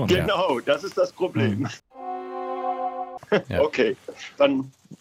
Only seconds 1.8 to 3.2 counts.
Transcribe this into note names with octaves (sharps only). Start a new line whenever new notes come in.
C4 F#4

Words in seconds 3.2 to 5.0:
Hm. Ja. Okay, dann